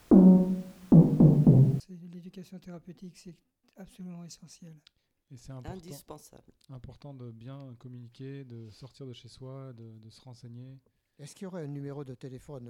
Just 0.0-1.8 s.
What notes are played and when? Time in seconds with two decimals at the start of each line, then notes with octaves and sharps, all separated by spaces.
0.11 F#3
0.92 D#3
1.20 D3
1.47 C3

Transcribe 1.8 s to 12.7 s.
L'éducation thérapeutique, c'est absolument essentiel. Et c'est important, Indispensable. important de bien communiquer, de sortir de chez soi, de, de se renseigner. Est-ce qu'il y aurait un numéro de téléphone,